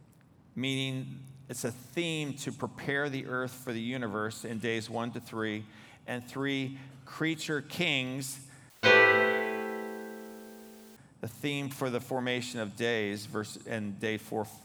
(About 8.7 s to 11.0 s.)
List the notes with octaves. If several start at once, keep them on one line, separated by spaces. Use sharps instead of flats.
A3 E4 G4 B4 C5 F#5